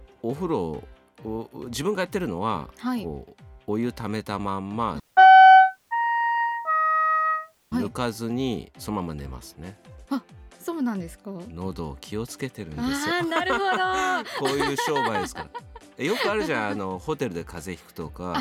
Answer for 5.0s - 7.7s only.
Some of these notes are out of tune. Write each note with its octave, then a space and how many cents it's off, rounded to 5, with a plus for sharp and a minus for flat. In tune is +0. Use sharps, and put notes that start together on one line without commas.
F#5 +40
A#5 +5
D#5 +25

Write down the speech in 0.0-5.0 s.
お風呂を自分がやってるのは、はい。こうお湯溜めたまんまはい。